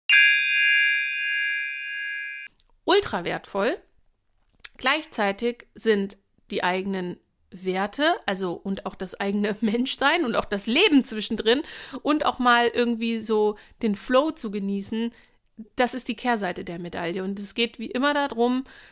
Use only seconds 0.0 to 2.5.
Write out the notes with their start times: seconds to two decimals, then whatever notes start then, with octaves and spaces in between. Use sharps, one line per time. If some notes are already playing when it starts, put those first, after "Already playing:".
0.09 G6 G#6 C7 D7 D#7 F7